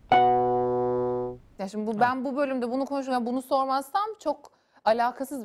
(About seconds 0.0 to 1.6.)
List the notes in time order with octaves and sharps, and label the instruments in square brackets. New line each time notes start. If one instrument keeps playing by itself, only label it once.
[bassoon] B2 [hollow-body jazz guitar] F#5